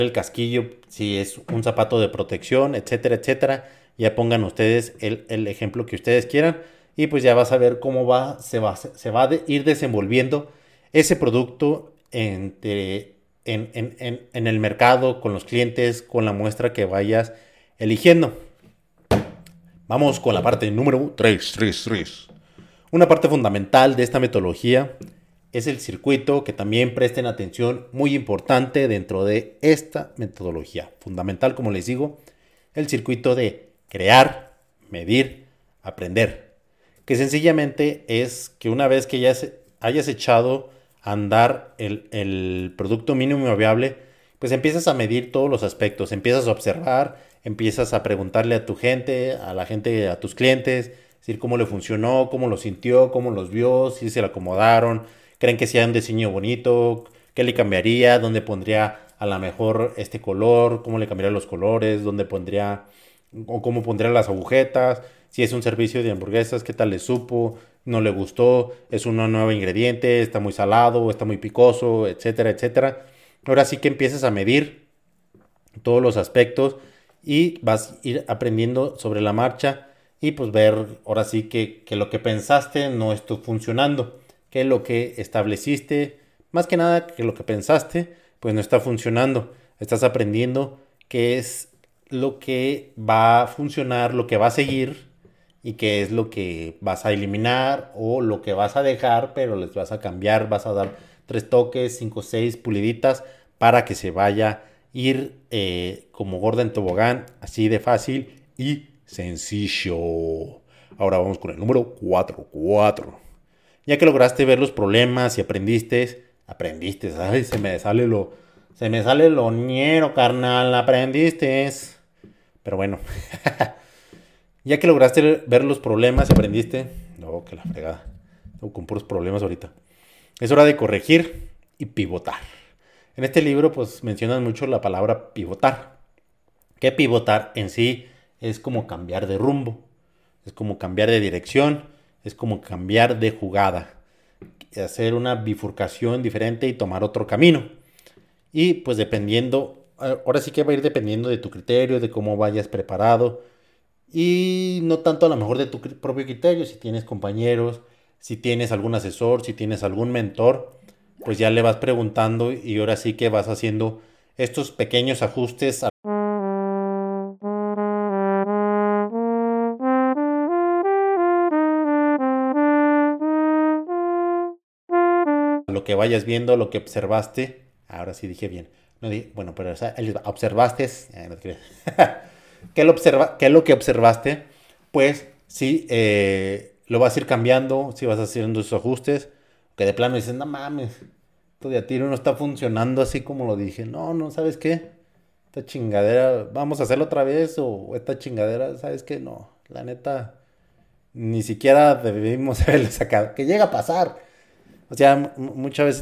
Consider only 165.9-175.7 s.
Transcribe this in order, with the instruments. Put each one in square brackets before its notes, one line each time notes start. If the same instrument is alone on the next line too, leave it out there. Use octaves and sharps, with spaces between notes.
[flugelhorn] G#3
G3
G#3
G#3
G3
G#3
A#3
C4
D4
F4
G4
F4
D#4
D4
C4
D4
D#4
F4
F4
D4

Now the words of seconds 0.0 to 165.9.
el casquillo, si es un zapato de protección, etcétera, etcétera. Ya pongan ustedes el, ejemplo que ustedes quieran y pues ya vas a ver cómo va, se va, se va a ir desenvolviendo ese producto en, en, el mercado, con los clientes, con la muestra que vayas eligiendo. Vamos con la parte número 3, 3, 3. Una parte fundamental de esta metodología es el circuito que también presten atención muy importante dentro de esta metodología. Fundamental, como les digo, el circuito de crear, medir, aprender. Que sencillamente es que una vez que ya hayas echado a andar el, el producto mínimo viable, pues empiezas a medir todos los aspectos, empiezas a observar, empiezas a preguntarle a tu gente, a la gente, a tus clientes, decir cómo le funcionó, cómo lo sintió, cómo los vio, si se le acomodaron, creen que sea un diseño bonito, qué le cambiaría, dónde pondría a lo mejor este color, cómo le cambiaría los colores, dónde pondría o cómo pondría las agujetas, si es un servicio de hamburguesas, qué tal le supo, no le gustó, es un nuevo ingrediente, está muy salado, está muy picoso, etcétera, etcétera. Ahora sí que empiezas a medir todos los aspectos y vas a ir aprendiendo sobre la marcha y pues ver ahora sí que, que lo que pensaste no está funcionando, que lo que estableciste, más que nada que lo que pensaste, pues no está funcionando. Estás aprendiendo qué es lo que va a funcionar, lo que va a seguir y qué es lo que vas a eliminar o lo que vas a dejar, pero les vas a cambiar, vas a dar tres toques, cinco, seis puliditas para que se vaya ir eh, como gorda en tobogán, así de fácil y sencillo. Ahora vamos con el número 4. 4. Ya que lograste ver los problemas y aprendiste, aprendiste, ¿sabes? Se me sale lo, se me sale lo ñero, carnal, aprendiste. Pero bueno, ya que lograste ver los problemas, aprendiste, no, que la fregada, tengo con puros problemas ahorita. Es hora de corregir y pivotar. En este libro pues mencionan mucho la palabra pivotar. Que pivotar en sí es como cambiar de rumbo, es como cambiar de dirección, es como cambiar de jugada, hacer una bifurcación diferente y tomar otro camino. Y pues dependiendo, ahora sí que va a ir dependiendo de tu criterio, de cómo vayas preparado y no tanto a lo mejor de tu propio criterio, si tienes compañeros, si tienes algún asesor, si tienes algún mentor, pues ya le vas preguntando y ahora sí que vas haciendo estos pequeños ajustes a